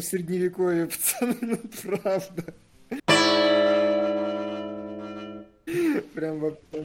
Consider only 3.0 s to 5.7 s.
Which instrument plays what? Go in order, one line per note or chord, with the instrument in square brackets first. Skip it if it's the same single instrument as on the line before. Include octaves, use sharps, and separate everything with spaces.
[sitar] G#2 E4 D5